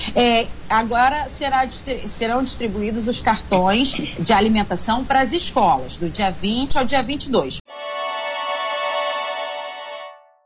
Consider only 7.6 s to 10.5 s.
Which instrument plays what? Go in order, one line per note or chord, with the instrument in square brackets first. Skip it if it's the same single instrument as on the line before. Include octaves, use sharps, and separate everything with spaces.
[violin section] D5 E5 F#5 A5 A#5 C#6